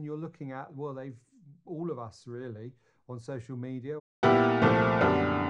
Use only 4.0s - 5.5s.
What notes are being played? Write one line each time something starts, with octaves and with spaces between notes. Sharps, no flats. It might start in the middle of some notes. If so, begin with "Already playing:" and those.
A#2 G3 B3 E4 G4
C2 A#2 F3 A3
F#2 D3 G3 B3 D4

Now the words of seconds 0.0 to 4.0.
you're looking at, well, they've all of us really on social media.